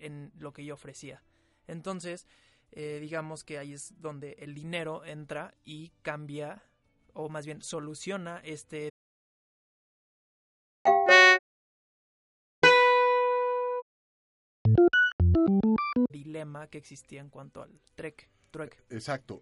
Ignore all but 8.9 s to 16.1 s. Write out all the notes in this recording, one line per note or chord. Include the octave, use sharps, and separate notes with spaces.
G4 F5 G5
F#4 C#5
B4
A2
F4
F#6
F2
E4
G3
A3
D6
B3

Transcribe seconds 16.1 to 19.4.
dilema que existía en cuanto al trueque. trueque. Exacto,